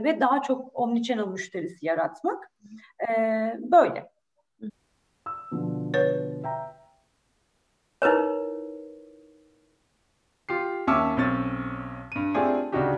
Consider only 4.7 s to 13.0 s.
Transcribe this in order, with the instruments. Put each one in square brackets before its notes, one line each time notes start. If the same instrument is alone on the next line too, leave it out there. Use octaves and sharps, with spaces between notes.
[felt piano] E6
B2 D3 F3
[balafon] B4 C#5
[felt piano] E5 G5 A#5
[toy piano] D#4 E4 A#4 B4 C#5
[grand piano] F4 G4 C7
D#2 C#4 E5 A5 D6 E6
B1 C4 C#4 A6
G2 D#7
A3 C4 D4 F4 G4 G#4
D2 C#3 D4 D#4 F#4 G4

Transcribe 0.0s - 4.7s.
ve daha çok omnichannel müşterisi yaratmak. E, böyle.